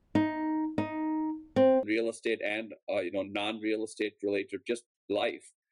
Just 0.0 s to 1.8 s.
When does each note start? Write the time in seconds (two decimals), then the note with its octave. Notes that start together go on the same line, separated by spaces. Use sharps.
0.15 D#4
0.78 D#4
1.56 C4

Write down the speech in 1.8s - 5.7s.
real estate and uh, you know non real estate related just life.